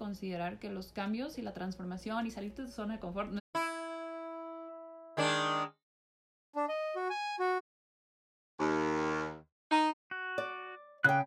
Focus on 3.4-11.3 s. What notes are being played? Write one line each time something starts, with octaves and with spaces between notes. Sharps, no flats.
E4
D#3 G#3 D4
D4
D#5
F#4
G#5
F#4
D#2
D#4
F#4
D5
C#3 G5 D6 F#6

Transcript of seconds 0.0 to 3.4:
considerar que los cambios y la transformación y salirte de tu zona de confort no